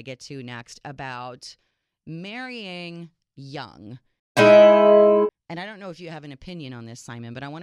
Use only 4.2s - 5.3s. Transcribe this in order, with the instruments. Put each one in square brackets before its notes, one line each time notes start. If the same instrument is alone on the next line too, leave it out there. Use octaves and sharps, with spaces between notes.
[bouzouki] G#3 D#4 E4 E5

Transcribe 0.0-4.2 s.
get to next about marrying young.